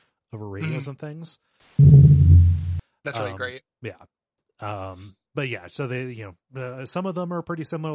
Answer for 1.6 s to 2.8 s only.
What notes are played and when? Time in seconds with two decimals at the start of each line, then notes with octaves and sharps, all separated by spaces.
1.79 C#3
1.84 E2
1.89 D3
1.94 F2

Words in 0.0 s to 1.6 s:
over radios and things.